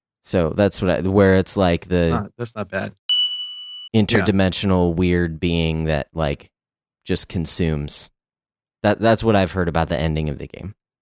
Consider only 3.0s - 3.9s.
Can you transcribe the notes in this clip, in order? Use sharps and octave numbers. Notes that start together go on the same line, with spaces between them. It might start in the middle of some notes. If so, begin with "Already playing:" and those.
F#7